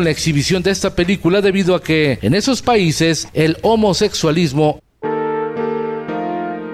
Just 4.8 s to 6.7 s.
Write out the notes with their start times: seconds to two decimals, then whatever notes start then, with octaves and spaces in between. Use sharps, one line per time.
5.03 D#3 A#3 D#4 G4 A4 A#4
5.56 D#3 A#3 D#4 G4 A4
6.08 F3 A3 D#4 F4 A#4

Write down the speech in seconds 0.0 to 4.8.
la exhibición de esta película debido a que en esos países el homosexualismo